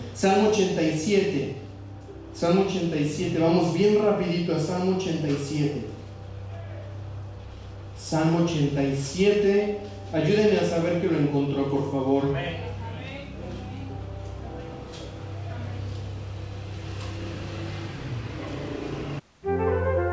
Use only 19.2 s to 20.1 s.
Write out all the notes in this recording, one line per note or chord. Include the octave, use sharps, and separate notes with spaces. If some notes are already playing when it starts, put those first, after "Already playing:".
F2 G4
A4
C5
B4
C5
F4